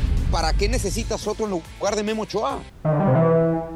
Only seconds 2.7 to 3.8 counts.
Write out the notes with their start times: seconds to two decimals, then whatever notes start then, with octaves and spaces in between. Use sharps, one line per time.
2.85 D#3
2.92 D3
3.00 G3
3.07 C3
3.15 E3